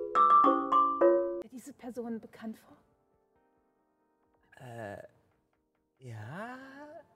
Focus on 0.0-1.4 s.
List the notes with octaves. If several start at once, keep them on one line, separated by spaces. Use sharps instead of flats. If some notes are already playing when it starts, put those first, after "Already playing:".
Already playing: F4 G#4 B4
D6 E6
D6 E6
C#4 E4 G4 C5 C#6 D#6
C6 D6
F4 A#4 C#5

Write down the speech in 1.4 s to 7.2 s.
dir diese Person bekannt vor? Äh, ja,